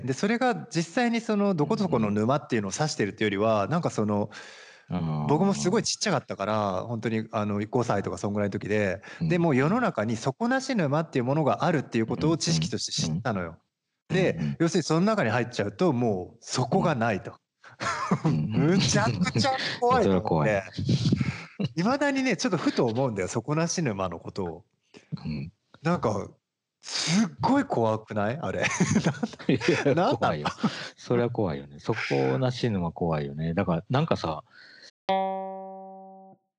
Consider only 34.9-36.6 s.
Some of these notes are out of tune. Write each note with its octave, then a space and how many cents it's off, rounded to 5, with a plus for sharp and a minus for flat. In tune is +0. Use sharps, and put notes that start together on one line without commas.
G3 -45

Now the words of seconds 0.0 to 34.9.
でそれが実際にそのどこどこの沼っていうのを指してるっていうよりはなんかその 僕もすごいちっちゃかったから本当にあの5歳とかそんぐらいの時で。でも世の中に底なし沼っていうものがあるっていうことを知識として知ったのよ。でうん要するにその中に入っちゃうともう底がないと。うん むちゃくちゃ怖いと思っそれは怖ていまだにねちょっとふと思うんだよ底なし沼のことを。うんなんかすっごい怖くない？あれ。なんだよ。それは怖いよね。そこなし沼怖いよね。だからなんかさ、